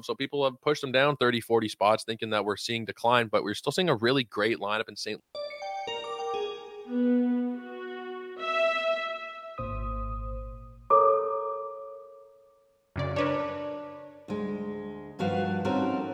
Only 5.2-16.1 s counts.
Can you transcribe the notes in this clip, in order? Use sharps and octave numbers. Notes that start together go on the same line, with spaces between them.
D5
C#7
G5
A#4
D6
G5
G#4
B3
F#4
E5
G#1 A#2 C5 D#6
A4 A#4 C#5 A#5 D6
F#2 C#3 D5
D4 A#4 B4 C#5
D2 G#3
G2 D#3 F3 F#4 B4 F5
C4 C#4 D#4 F#4 A4 A#4